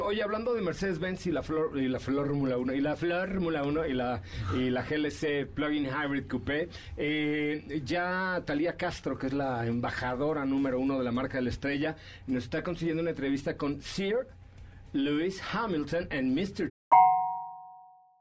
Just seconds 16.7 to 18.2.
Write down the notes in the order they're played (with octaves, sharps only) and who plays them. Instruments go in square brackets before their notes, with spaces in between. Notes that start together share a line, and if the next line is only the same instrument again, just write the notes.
[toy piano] F#5 G5 A#5 C6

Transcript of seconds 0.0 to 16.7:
Oye, hablando de Mercedes-Benz y la Flor, y la Fórmula 1 y la Fórmula 1 y la y la GLC Plug-in Hybrid Coupé, eh, ya Talía Castro, que es la embajadora número uno de la marca de la estrella, nos está consiguiendo una entrevista con Sir Lewis Hamilton and Mr.